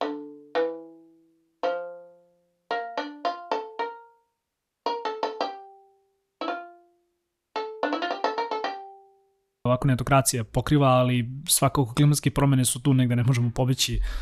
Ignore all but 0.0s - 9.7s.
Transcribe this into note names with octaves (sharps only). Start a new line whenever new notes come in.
D3
E3
F3
A#3
D4
F4
A4
A#4
A#4
A4
A4
G4
E4
F4
A4
D4
E4
F4
G4
A4
A#4
A4
G4